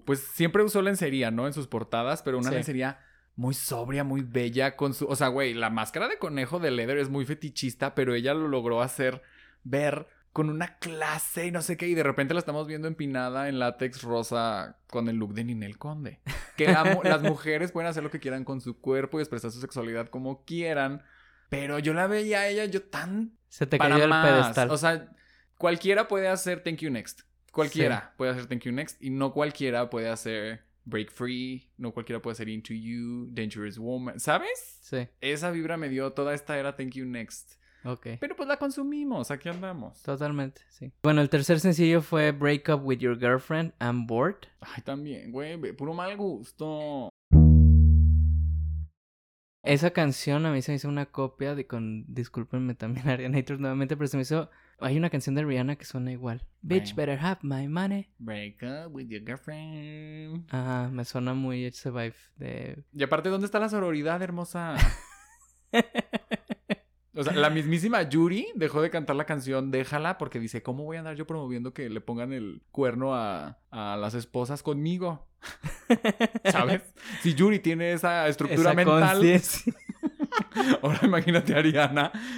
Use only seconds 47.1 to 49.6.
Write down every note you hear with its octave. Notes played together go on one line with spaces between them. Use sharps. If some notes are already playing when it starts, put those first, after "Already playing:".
D#2 D#3 A#3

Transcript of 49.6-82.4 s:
Esa canción a mí se me hizo una copia de con. Discúlpenme también, Arianator, nuevamente, pero se me hizo. Hay una canción de Rihanna que suena igual. Bitch, better have my money. Break up with your girlfriend. Ajá, me suena muy ese vibe de. Y aparte, ¿dónde está la sororidad, hermosa? O sea, la mismísima Yuri dejó de cantar la canción Déjala porque dice, ¿cómo voy a andar yo promoviendo que le pongan el cuerno a, a las esposas conmigo? ¿Sabes? Si Yuri tiene esa estructura esa mental, ahora imagínate Ariana,